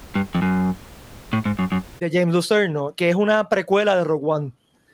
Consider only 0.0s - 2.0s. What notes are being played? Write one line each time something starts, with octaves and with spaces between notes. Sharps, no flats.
G2
F2
F#2
A2
G#2
F#2
F#2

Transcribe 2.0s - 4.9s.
de James Lucerno, que es una precuela de Rogue One.